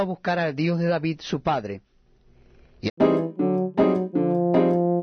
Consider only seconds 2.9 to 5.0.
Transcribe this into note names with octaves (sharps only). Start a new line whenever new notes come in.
E3 G3 C4 D#4 G#4
D3 F#3
F#3 G3 C4 D#4 G#4
D3 F3
G3 C4 D#4 G#4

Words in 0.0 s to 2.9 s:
a buscar al Dios de David su padre, y